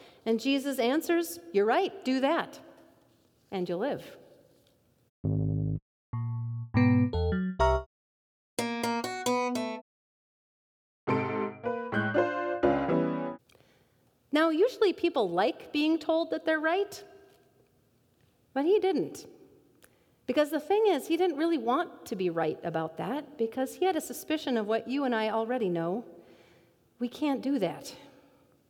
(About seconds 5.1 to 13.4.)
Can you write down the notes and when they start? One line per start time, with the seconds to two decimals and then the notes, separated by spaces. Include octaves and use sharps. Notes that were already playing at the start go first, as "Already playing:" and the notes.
5.24 G#1
6.13 A#2
6.74 G#2 B2 B3
7.13 E2 A4
7.32 F#3
7.59 C2 G4 E5 A#5 C#6 F6
8.59 A#3
8.83 A#3
9.04 F#4
9.26 B3
9.55 A3
11.07 G#2 C3 A4 C6 D7
11.64 A#3 B4
11.92 A2 G#3 F#6 G6
12.14 D4 F4 C5
12.63 C#2 C#4 D4 F4 B4
12.88 E3 G3 B3 C#4 E4